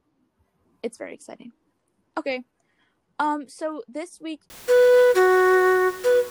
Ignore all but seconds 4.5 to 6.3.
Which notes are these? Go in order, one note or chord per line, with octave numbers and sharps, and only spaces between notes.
B4
F#4
B4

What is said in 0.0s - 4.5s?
It's very exciting. Okay. Um so this week